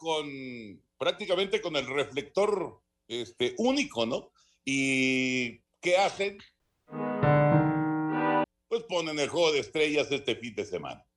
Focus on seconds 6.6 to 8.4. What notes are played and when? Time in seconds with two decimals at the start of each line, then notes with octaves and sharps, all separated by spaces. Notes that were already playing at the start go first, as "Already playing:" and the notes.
6.92 D#3 G#3 B3
7.23 D3
7.52 D#3
8.12 B3 D4 G4 B4